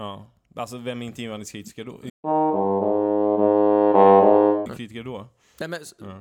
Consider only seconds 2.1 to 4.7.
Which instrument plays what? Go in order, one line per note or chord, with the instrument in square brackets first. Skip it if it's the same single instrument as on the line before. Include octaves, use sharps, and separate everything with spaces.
[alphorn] D#3
G2
G#2
G#2
G2
G#2